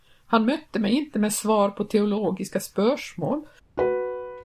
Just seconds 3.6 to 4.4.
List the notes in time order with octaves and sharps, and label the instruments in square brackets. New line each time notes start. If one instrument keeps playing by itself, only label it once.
[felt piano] F#4 B4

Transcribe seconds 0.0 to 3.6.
Han mötte mig inte med svar på teologiska spörsmål